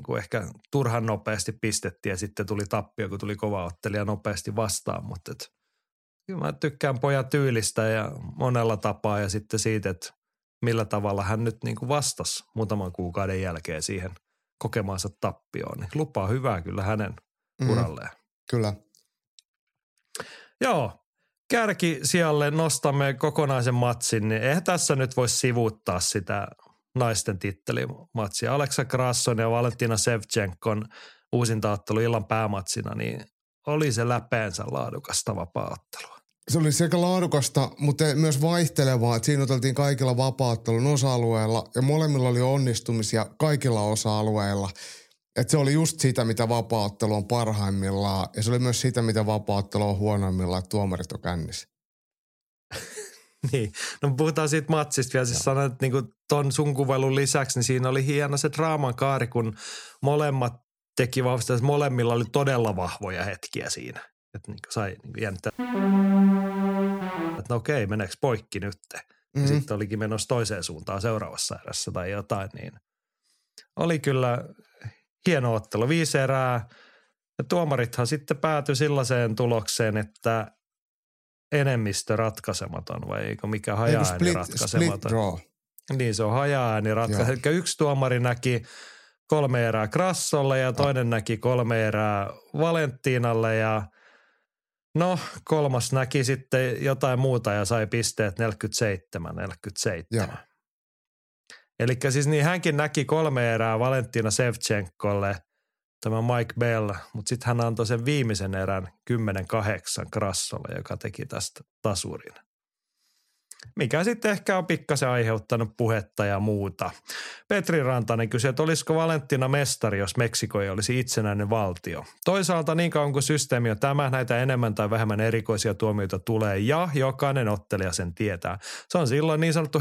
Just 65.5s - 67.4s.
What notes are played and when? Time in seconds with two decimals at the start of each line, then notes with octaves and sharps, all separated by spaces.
65.59 B3
65.75 G3
67.01 F#3
67.16 E3